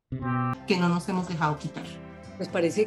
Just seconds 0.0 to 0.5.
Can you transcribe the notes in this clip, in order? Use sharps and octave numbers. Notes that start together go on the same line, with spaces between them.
C3
B2 C4 G4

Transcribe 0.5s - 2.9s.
que no nos hemos dejado quitar. Pues parece